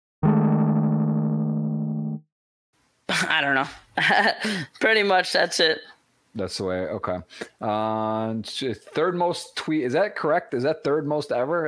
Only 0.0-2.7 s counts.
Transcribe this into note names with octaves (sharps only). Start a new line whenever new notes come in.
D#3 G#3 A3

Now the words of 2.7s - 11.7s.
I don't know. Pretty much that's it. That's the way. Okay. Uh, third most tweet. Is that correct? Is that third most ever?